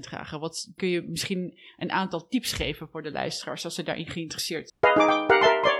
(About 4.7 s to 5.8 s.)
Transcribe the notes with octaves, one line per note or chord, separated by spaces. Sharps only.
G#4 B4 D#5 F5
D#4 G#4 D6
G5 D6
G4 A#4 F5 F#5
A#4 E5 A5 C6
C#5 D5 C6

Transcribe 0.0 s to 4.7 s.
dragen? Wat kun je misschien een aantal tips geven voor de luisteraars als ze daarin geïnteresseerd